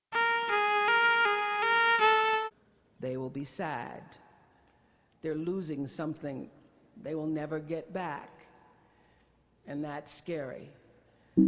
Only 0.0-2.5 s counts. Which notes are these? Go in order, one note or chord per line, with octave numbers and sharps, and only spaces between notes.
A#4
G#4
A#4
G#4
A#4
A4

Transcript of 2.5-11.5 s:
they will be sad. They're losing something they will never get back. And that's scary.